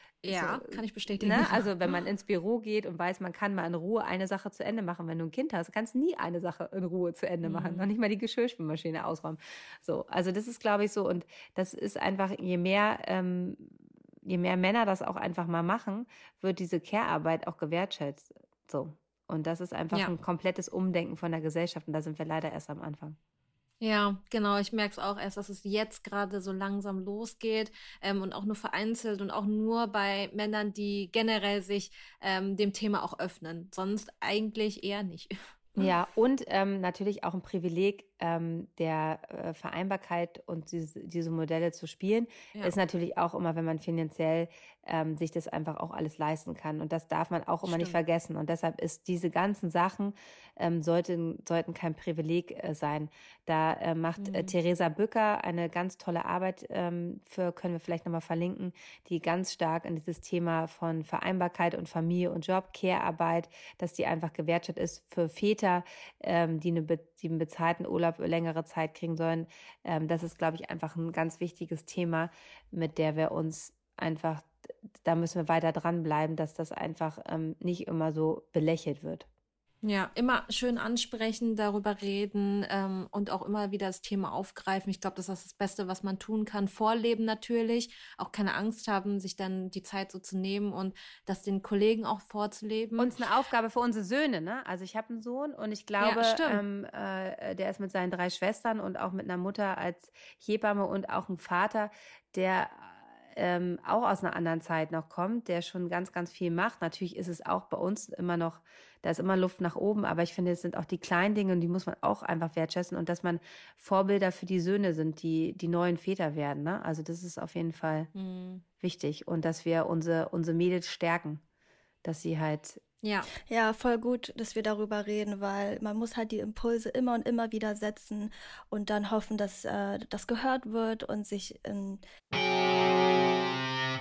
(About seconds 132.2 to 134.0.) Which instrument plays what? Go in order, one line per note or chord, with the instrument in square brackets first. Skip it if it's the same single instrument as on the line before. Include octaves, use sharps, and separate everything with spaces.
[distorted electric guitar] C3 G5 [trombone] F#3 [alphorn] G#4